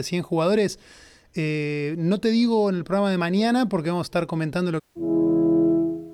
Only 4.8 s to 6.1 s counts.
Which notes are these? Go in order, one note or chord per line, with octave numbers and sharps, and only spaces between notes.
E2 C#3 G#3 E4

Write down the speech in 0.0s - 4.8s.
100 jugadores. Eh, no te digo en el programa de mañana porque vamos a estar comentando lo